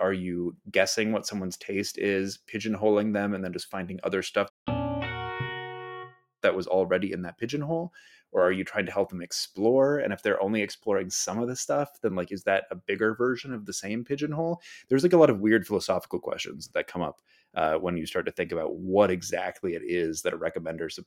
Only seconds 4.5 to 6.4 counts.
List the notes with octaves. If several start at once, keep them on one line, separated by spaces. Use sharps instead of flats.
E2 A#2 B3 C#4 D4
F#4 A#4 F#5
C3